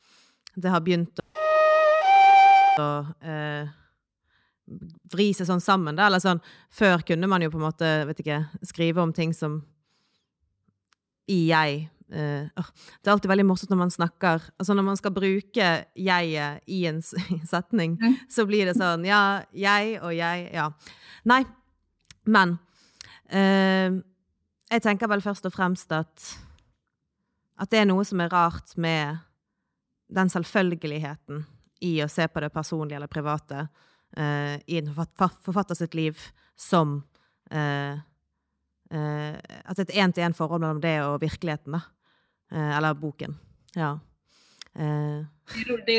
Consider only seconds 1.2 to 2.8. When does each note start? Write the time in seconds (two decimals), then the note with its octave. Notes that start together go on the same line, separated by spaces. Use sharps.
1.41 D#5
2.04 G5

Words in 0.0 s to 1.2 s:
det har begynt